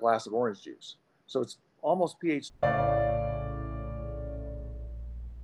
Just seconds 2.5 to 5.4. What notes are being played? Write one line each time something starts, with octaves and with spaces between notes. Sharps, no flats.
A#1 A2 C#3 C#5 D5 F5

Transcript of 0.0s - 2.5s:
glass of orange juice. So it's almost pH